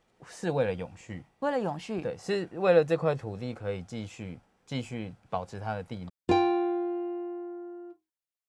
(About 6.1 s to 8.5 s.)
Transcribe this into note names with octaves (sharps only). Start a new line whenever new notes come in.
F4 G5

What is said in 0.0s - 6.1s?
是为了永续，为了永续，对，是为了这块土地可以继续继续保持它的地力。